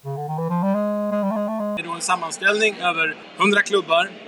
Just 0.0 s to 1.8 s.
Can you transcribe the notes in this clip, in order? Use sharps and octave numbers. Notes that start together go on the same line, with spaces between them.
C#3
D3
D#3
E3
F3
G3
G#3
G#3
G3
A3
G#3
A3
G#3